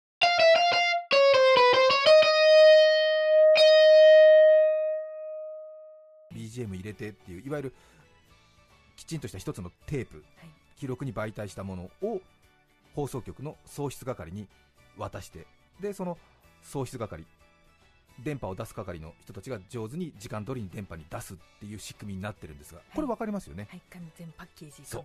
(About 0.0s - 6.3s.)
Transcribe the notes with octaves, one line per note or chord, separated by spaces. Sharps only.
F5
E5
F5
F5
C#5
C5
B4
C5
C#5
D#5
D#5
D#5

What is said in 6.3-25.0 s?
BGM 入れてっていういわゆる きちんとした一つのテープはい。記録に媒体したものを放送局の送出係に渡してでその送出係電波を出す係の人たちが上手に時間通りに電波に出すっていう仕組みになってるんですがこれ分かりますよね、はい。完全パッケージそう。